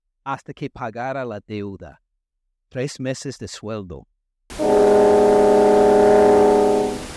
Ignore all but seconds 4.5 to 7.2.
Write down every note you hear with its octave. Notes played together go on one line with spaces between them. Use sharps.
C3 G#3 B3 D4 D#4